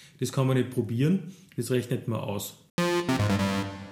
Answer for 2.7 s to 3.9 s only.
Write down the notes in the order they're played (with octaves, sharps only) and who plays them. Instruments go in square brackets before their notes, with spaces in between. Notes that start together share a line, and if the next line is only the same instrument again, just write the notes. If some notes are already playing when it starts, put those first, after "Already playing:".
[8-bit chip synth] F3
C3
G#2
G2
G2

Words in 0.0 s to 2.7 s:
Das kann man nicht probieren, das rechnet man aus.